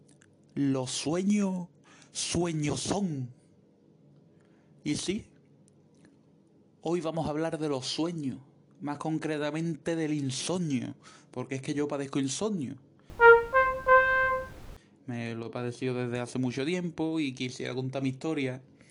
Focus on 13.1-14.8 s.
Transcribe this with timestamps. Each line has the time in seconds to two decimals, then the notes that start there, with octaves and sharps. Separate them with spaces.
13.21 A#4
13.54 C5
13.87 C5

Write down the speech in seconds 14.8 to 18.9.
Me lo he padecido desde hace mucho tiempo y quisiera contar mi historia,